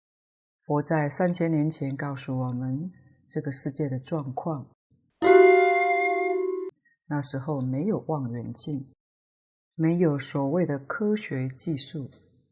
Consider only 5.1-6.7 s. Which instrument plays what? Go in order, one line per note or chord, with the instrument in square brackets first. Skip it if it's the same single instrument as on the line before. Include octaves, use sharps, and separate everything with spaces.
[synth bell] E4 F#4 G4 [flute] F5